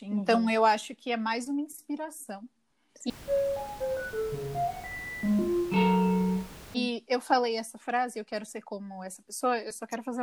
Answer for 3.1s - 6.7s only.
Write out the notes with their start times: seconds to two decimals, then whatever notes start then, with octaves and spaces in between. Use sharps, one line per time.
3.27 C#5
3.56 G#5
3.80 C5
3.97 F#6
4.13 A4
4.32 C#3
4.55 F5
4.68 F#5
4.84 B6
5.06 B6
5.23 G#3
5.39 F4
5.72 F#3 A4 A#4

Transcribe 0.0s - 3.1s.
Uhum. Então eu acho que é mais uma inspiração. Sim.